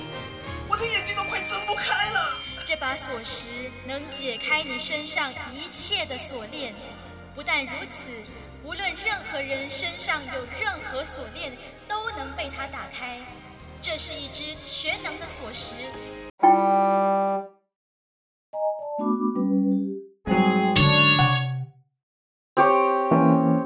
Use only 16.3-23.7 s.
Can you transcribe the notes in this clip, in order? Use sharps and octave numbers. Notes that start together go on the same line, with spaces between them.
G3 E4 F4 G5
D#5 G#5 A#5
D5 A5
A3 B3 D4 F#4 B5 D6
G3 C#4 B4
G4
G#2 F#3 G3 C4 G#4
D3 C#4 D4 C#5
C3 F#5
C4 G4 C#5
E3 A#3 C#4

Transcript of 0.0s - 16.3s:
我的眼睛都快睁不开了。这把锁匙能解开你身上一切的锁链。不但如此，无论任何人身上有任何锁链，都能被它打开。这是一只全能的锁匙。